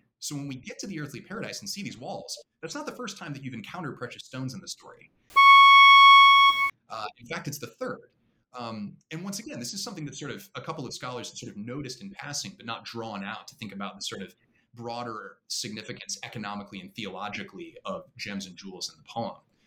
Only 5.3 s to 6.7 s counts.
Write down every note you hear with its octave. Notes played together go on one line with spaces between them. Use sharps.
C#6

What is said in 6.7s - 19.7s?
Uh, in fact, it's the third. Um, and once again, this is something that sort of a couple of scholars have sort of noticed in passing, but not drawn out to think about the sort of broader significance economically and theologically of gems and jewels in the poem.